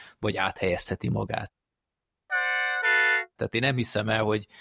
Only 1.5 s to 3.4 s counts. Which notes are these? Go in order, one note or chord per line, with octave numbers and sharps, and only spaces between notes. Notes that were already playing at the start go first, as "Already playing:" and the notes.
C5 D5 F#5
F#4 A4 B4 F5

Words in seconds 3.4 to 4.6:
Tehát én nem hiszem el, hogy,